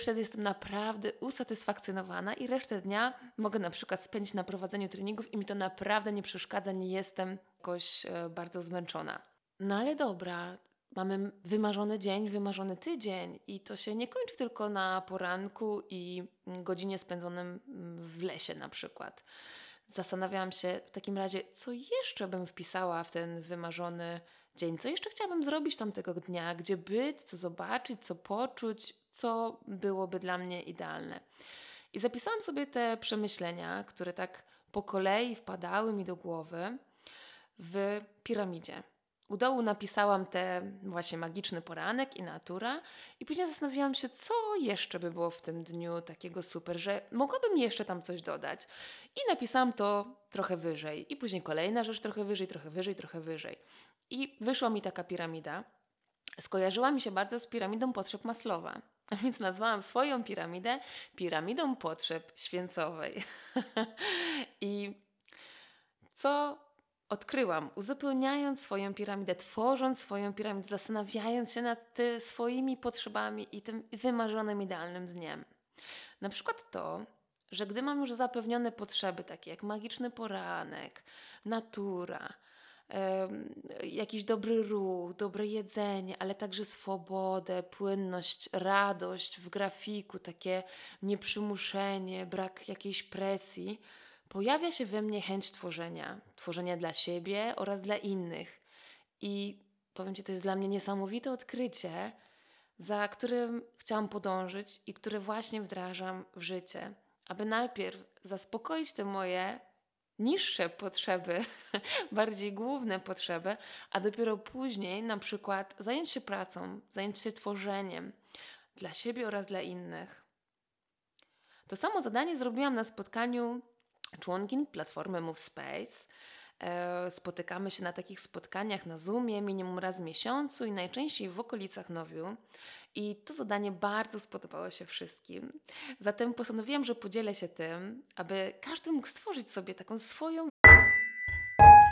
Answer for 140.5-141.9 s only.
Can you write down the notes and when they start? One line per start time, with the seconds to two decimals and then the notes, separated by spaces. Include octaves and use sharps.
140.64 B6
141.59 G#5